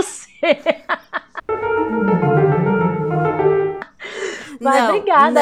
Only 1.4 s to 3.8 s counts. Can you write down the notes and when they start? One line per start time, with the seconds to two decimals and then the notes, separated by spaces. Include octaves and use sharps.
1.49 A4
1.62 A#4
1.77 D#4 A4
1.89 A3
1.92 A#4
2.00 G3
2.08 A4
2.10 F3
2.22 D3 F4
2.33 D#3
2.37 G4
2.44 D3
2.52 A4
2.55 F3
2.66 G3 A#4
2.76 D#3
2.81 F3 A4
2.96 D#3
3.11 F4
3.25 A4
3.39 G4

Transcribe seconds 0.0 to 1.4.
sei.